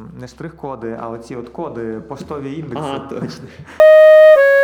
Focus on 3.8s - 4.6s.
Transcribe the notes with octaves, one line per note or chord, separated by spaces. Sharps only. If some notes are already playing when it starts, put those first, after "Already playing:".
Already playing: D#5
C#5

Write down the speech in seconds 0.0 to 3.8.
не штрих-коди, а оці от коди, поштові індекси. А, точно.